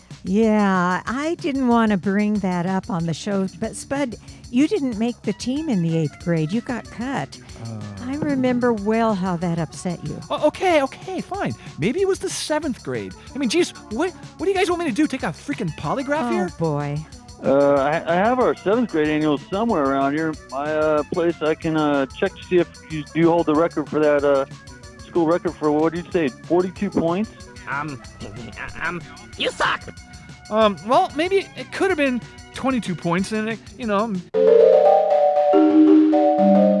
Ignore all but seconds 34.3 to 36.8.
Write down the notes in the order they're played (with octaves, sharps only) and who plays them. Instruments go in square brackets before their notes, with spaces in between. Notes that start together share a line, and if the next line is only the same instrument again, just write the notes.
[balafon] F#3 C4 A4 C5
A#4 D5
C5 D#5
D5 F#5
D#5 G5
D5 F#5
D5 F#5
D#4 G4
D#4
D#4 G4
D5 F#5
G3 D4 D5 F#5
C5 D#5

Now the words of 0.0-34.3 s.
Yeah, I didn't want to bring that up on the show, but Spud, you didn't make the team in the eighth grade. You got cut. I remember well how that upset you. Oh, okay, okay, fine. Maybe it was the seventh grade. I mean, geez, what what do you guys want me to do? Take a freaking polygraph Oh here? boy. Uh, I, I have our seventh grade annual somewhere around here. My uh, place, I can uh, check to see if you do hold the record for that uh, school record for what did you say, 42 points? Um, um, you suck. Um, well, maybe it could have been 22 points, and it, you know,